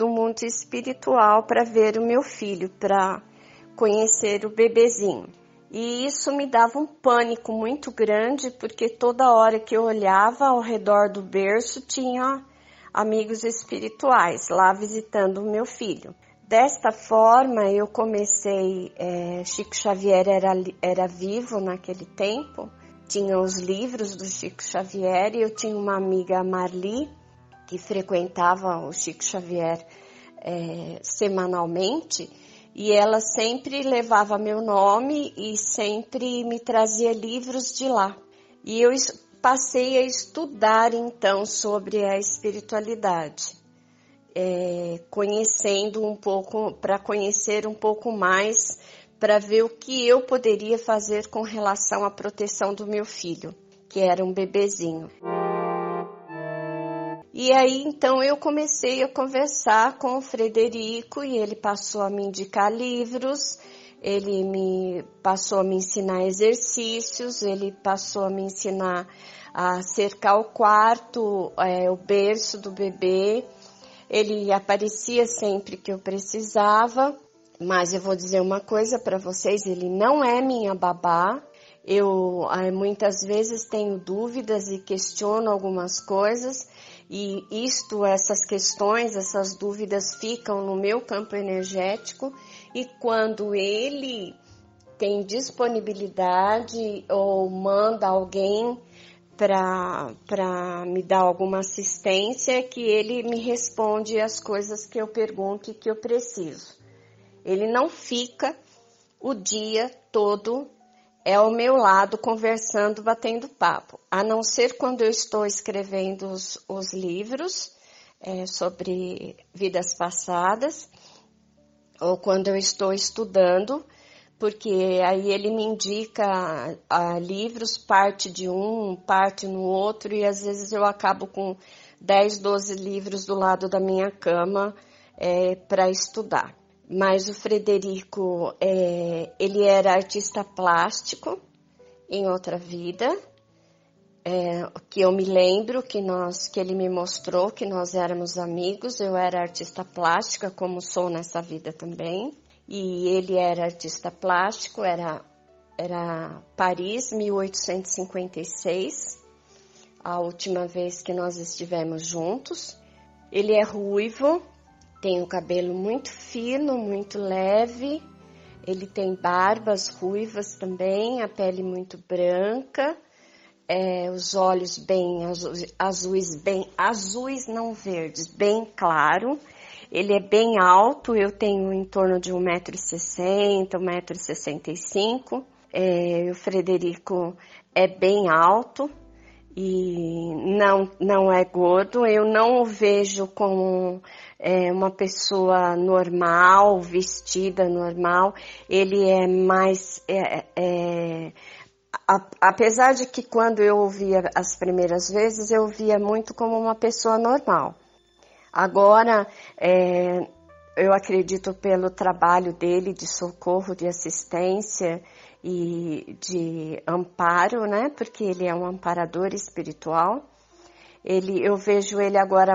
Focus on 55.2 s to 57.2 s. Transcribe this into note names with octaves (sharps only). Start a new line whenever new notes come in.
F3 G#3 F4 G4 A#4
D#3 E4 A5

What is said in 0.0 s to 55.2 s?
do mundo espiritual para ver o meu filho, para conhecer o bebezinho. E isso me dava um pânico muito grande, porque toda hora que eu olhava ao redor do berço tinha amigos espirituais lá visitando o meu filho. Desta forma, eu comecei. É, Chico Xavier era, era vivo naquele tempo, tinha os livros do Chico Xavier e eu tinha uma amiga, Marli, que frequentava o Chico Xavier é, semanalmente e ela sempre levava meu nome e sempre me trazia livros de lá. E eu passei a estudar então sobre a espiritualidade, é, conhecendo um pouco, para conhecer um pouco mais, para ver o que eu poderia fazer com relação à proteção do meu filho, que era um bebezinho.